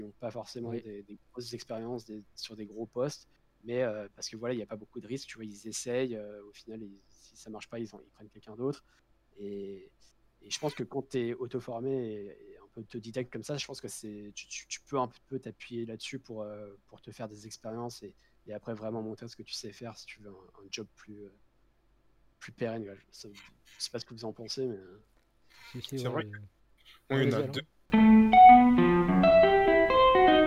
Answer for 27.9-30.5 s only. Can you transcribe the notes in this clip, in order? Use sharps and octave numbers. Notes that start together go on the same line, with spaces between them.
A3
F#5
B3
F3
F#2
E5
G4
E4
C5
F#4
D#4